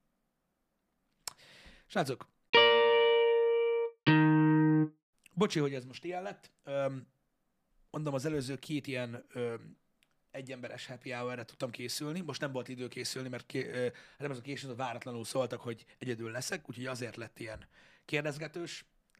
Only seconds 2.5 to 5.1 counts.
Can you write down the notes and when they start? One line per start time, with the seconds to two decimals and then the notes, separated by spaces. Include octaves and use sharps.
2.55 A#4 D5
4.08 D#3